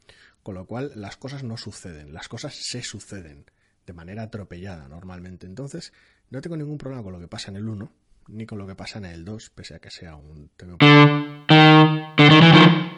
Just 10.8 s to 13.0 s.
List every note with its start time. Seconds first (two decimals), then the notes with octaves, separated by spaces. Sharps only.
10.82 D3
11.50 D#3
12.19 D3
12.31 D#3
12.42 E3
12.53 D#3 F3